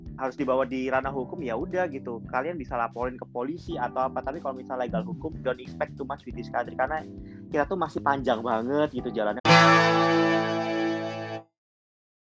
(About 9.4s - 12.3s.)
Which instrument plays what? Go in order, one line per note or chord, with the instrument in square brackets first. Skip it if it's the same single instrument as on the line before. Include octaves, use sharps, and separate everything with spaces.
[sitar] A2 E3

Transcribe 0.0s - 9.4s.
harus dibawa di ranah hukum ya udah gitu. Kalian bisa laporin ke polisi atau apa tapi kalau misalnya legal hukum don't expect too much with this country. Karena kita tuh masih panjang banget gitu jalannya.